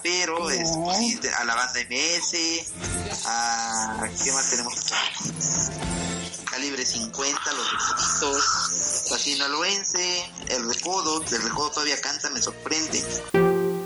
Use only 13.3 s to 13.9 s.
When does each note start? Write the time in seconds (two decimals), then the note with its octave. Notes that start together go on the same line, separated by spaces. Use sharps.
13.34 F3 G4